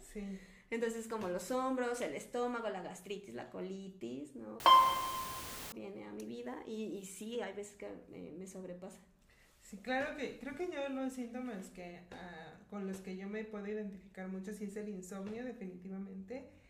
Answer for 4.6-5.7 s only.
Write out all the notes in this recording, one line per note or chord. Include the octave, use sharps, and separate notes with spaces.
C6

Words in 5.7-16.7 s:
Viene a mi vida y, y sí, hay veces que eh, me sobrepasa. Sí, claro que creo que yo los síntomas que ah, con los que yo me puedo identificar mucho sí es el insomnio definitivamente,